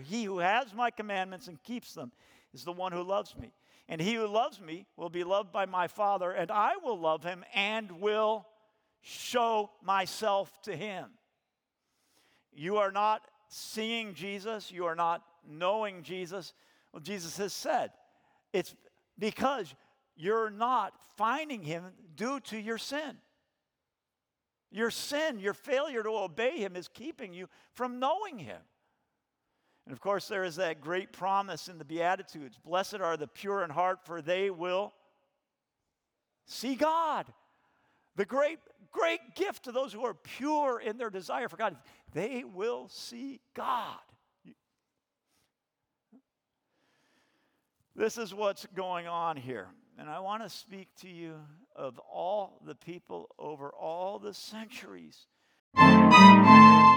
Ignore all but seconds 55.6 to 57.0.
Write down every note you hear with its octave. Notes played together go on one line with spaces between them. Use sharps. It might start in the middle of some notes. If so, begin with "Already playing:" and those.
F#2 D#3 A3 C4 A5 C6
A2 G3 D#4 B5 D#6
D#3 A3 C4 A5 C6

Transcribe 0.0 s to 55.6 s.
He who has my commandments and keeps them is the one who loves me. And he who loves me will be loved by my Father, and I will love him and will show myself to him. You are not seeing Jesus, you are not knowing Jesus. Well, Jesus has said it's because you're not finding him due to your sin. Your sin, your failure to obey him, is keeping you from knowing him. And of course, there is that great promise in the Beatitudes Blessed are the pure in heart, for they will see God. The great, great gift to those who are pure in their desire for God, they will see God. This is what's going on here. And I want to speak to you of all the people over all the centuries